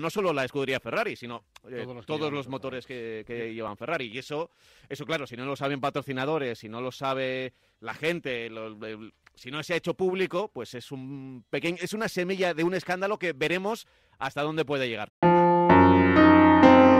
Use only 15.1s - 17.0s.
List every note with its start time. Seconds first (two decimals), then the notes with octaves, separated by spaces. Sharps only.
15.23 F3
15.69 F#2
16.16 D#4
16.63 C4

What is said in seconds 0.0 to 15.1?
no solo la escudería Ferrari, sino eh, Todos los que todos llevan los motores que, que llevan Ferrari. Y eso, eso, claro, si no lo saben patrocinadores, si no lo sabe la gente, lo- el- si no se ha hecho público, pues es un pequeño, es una semilla de un escándalo que veremos hasta dónde puede llegar.